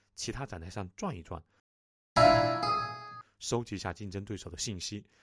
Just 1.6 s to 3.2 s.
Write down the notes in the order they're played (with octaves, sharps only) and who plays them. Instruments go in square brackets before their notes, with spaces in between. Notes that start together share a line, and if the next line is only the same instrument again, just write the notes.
[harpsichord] D4 E4 F4 G#5 A#5 B5
G#4